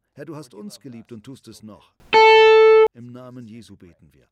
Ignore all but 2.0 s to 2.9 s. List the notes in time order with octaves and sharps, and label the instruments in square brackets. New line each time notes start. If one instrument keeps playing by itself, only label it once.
[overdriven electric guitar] A4